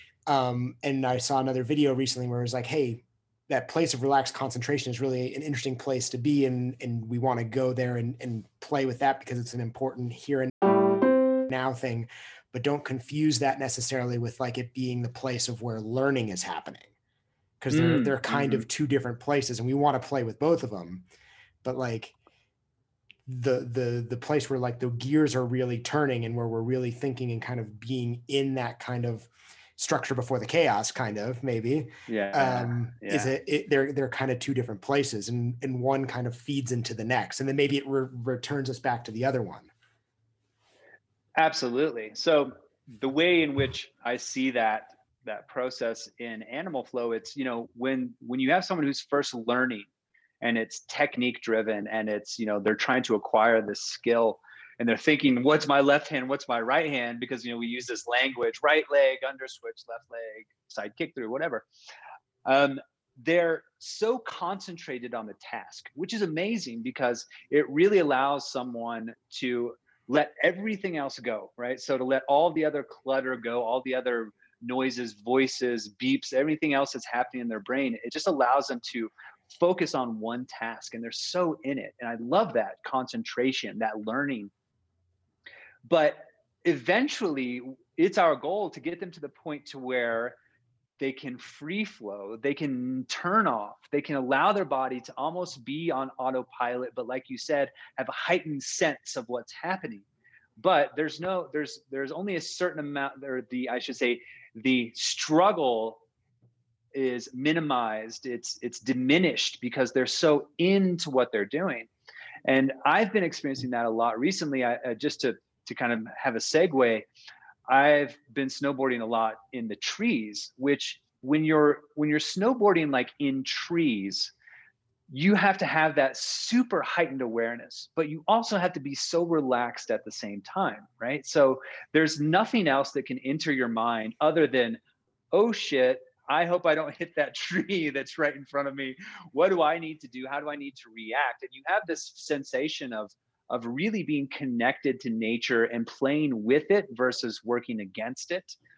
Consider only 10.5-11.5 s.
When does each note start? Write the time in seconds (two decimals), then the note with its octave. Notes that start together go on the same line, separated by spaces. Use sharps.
10.62 A2 G3 G4
11.02 C4 C5